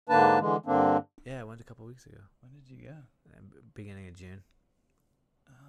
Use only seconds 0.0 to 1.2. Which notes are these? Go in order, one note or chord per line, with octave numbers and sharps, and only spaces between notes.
G#2 D3 A#3 D4 B4 A5
D3 E3 G#3
G2 D3 A#3 C4 D4